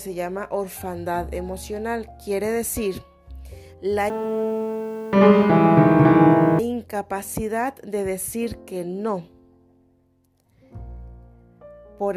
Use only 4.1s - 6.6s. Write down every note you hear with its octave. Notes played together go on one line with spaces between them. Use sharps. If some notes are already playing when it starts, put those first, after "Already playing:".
Already playing: A3
G3
G#3
E3
D#3
D#3
E3